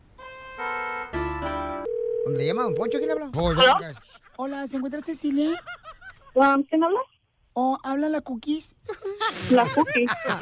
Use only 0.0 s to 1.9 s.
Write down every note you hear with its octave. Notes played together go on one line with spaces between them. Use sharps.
C5
B3 A4 A#4
D2 E4 F4 D5 E5 A5
G3 D4 E4 G5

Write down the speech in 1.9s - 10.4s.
¿Dónde le llama Don Poncho? ¿Quién le habla? ¿Aló? Hola, ¿se encuentra Cecilia? ¿Quién habla? ¿O habla la Cookies? La Cookies.